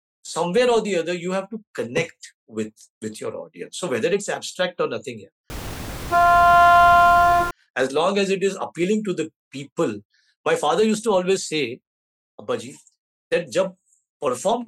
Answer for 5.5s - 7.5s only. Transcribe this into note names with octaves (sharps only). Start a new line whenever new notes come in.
F4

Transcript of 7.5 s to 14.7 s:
as long as it is appealing to the people my father use to always से अबाजी जब perform